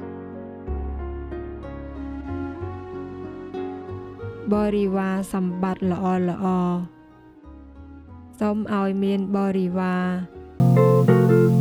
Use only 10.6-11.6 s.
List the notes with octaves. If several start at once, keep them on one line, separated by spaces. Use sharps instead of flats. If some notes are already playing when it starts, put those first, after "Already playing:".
Already playing: C3 F3 A#3
A4 C5
C3 F3 A3 F#4 A#4
F4 A4